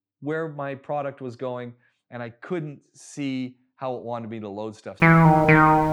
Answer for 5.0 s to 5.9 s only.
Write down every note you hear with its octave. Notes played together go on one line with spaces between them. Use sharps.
E3
D#3
D#3